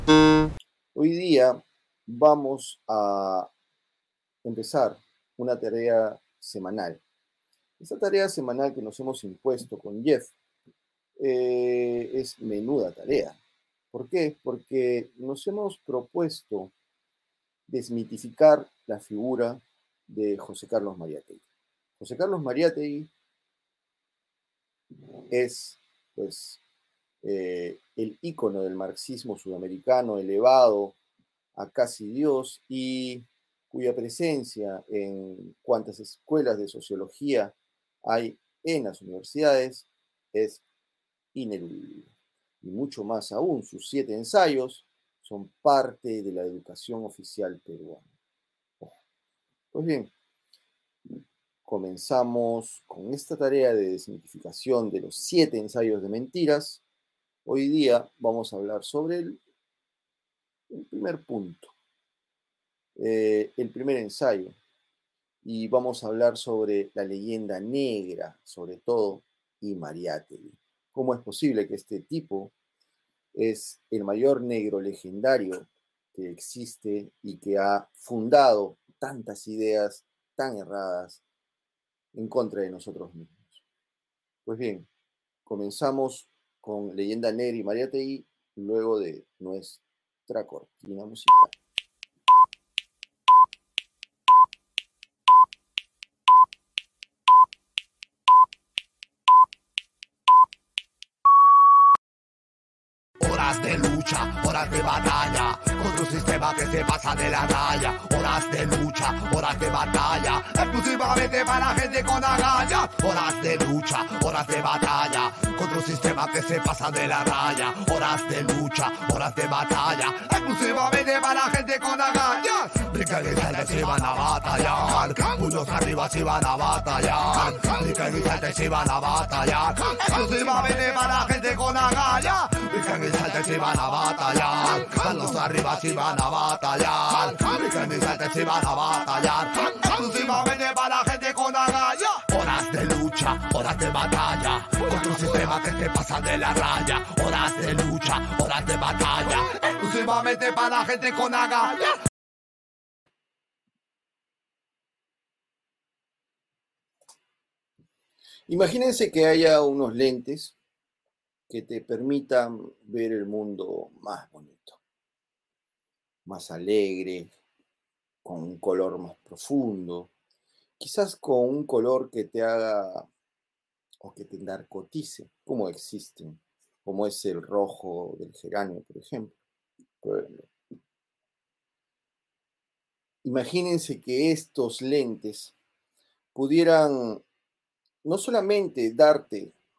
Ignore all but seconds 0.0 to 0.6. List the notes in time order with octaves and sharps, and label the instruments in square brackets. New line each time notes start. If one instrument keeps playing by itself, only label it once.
[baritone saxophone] D#3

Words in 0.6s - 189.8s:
Hoy día vamos a empezar una tarea semanal. Esta tarea semanal que nos hemos impuesto con Jeff eh, es menuda tarea. ¿Por qué? Porque nos hemos propuesto desmitificar la figura de José Carlos Mariátegui. José Carlos Mariátegui es, pues, eh, el ícono del marxismo sudamericano elevado a casi Dios y cuya presencia en cuantas escuelas de sociología hay en las universidades es ineludible. Y mucho más aún, sus siete ensayos son parte de la educación oficial peruana. Pues bien, comenzamos con esta tarea de desmitificación de los siete ensayos de mentiras. Hoy día vamos a hablar sobre el, primer punto, eh, el primer ensayo, y vamos a hablar sobre la leyenda negra, sobre todo, y Mariátegui. ¿Cómo es posible que este tipo es el mayor negro legendario que existe y que ha fundado tantas ideas tan erradas en contra de nosotros mismos? Pues bien, comenzamos con Leyenda Negra y Mariátegui luego de nuestra cortina musical. de lucha, horas de batalla, contra un sistema que se pasa de la raya, horas de lucha, horas de batalla, exclusivamente para gente con agallas, horas de lucha, horas de batalla, contra un sistema que se pasa de la raya, horas de lucha, horas de batalla, exclusivamente para gente con agallas, y si van a batallar, puños arriba si van a batallar, y si van a batallar, exclusivamente para gente con agallas, a batallar. Arriba si van a batallar. A batallar. Horas de lucha, horas de batalla. Contra un sistema que se pasa de la raya. Horas de lucha, horas de batalla. Exclusivamente para gente con agalla. Imagínense que haya unos lentes que te permitan ver el mundo más bonito, más alegre, con un color más profundo, quizás con un color que te haga o que te narcotice, como existen, como es el rojo del geranio, por ejemplo. Imagínense que estos lentes pudieran no solamente darte